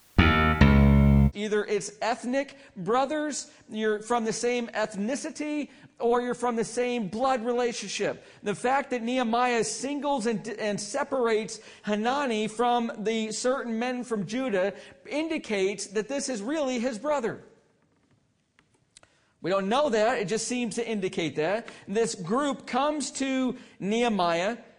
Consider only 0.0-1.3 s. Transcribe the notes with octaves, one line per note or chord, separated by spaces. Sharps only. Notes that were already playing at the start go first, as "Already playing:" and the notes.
D#2
C#2